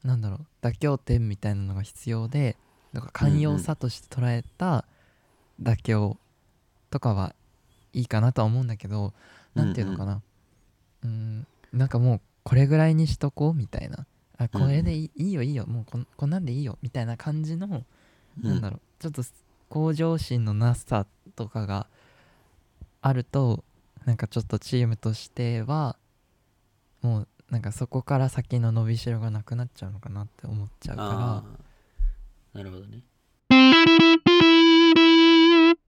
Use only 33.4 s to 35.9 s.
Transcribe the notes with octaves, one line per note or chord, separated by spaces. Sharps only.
C4
E4
E4
E4
F4
E4
E4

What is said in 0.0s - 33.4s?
なんだろう妥協点みたいなのが必要でなんか寛容さとして捉えた妥協とかはいいかなとは思うんだけどなんていうのかな。うんなんかもうこれぐらいにしとこうみたいな。あこれでいい,、よいいよ。もうこんこんなんでいいよみたいな感じのなんだろう。ちょっと向上心のなさとかがあるとなんかちょっとチームとしてはもうなんかそこから先の伸びしろがなくなっちゃうのかなって思っちゃうあかーなるほどね。